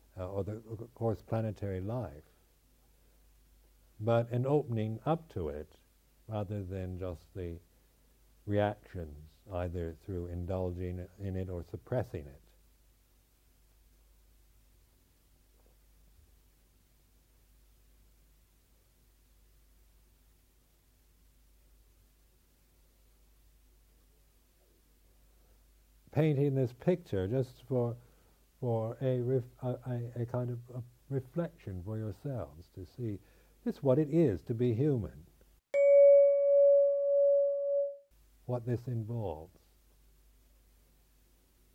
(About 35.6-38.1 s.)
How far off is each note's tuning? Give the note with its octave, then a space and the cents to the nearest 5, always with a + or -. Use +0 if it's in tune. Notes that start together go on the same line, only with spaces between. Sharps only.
C#5 +30